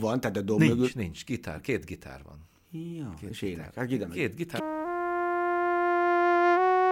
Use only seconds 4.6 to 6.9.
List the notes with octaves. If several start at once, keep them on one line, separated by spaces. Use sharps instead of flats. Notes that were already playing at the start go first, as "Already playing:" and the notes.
Already playing: D#4
F4
F#4